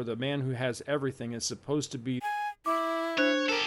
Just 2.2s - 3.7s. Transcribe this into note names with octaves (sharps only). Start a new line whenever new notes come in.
G#5
E4 D6
D4 C5 C#5 F#6
G4 A4 A#4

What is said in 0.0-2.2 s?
the man who has everything is supposed to be